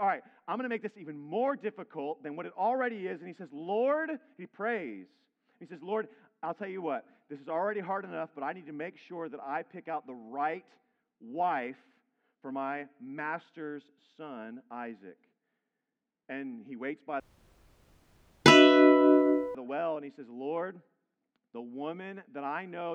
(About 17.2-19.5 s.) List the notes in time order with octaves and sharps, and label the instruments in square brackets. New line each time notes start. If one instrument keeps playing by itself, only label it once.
[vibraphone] D4 F#4 D#5 [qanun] B4 E5